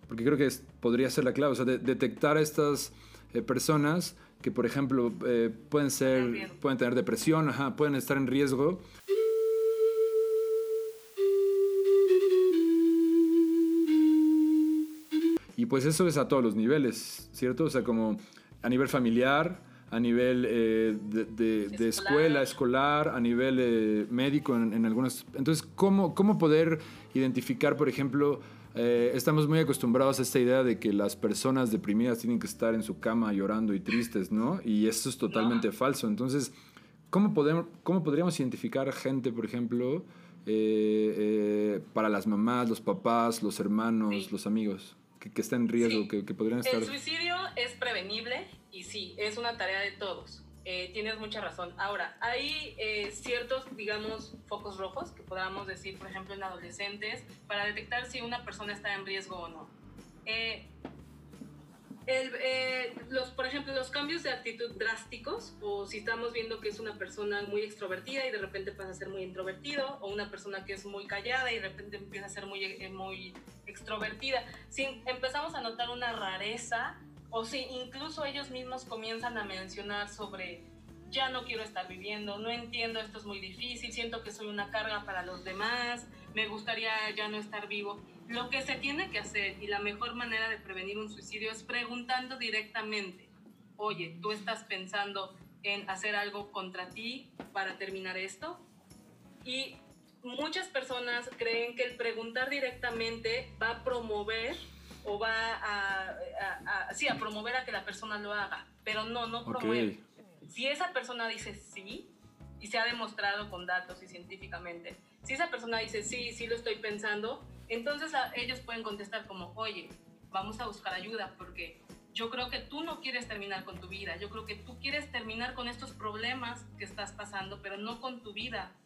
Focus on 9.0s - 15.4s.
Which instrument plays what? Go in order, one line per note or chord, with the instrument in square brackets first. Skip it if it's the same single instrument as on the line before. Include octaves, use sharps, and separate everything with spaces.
[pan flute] G4
A4
G4
G4
F#4
G4
F#4
E4
D#4
D#4
E4